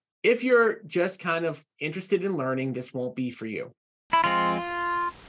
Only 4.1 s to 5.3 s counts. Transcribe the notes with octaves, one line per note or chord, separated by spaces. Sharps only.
E4
F3 G#3 C4 F4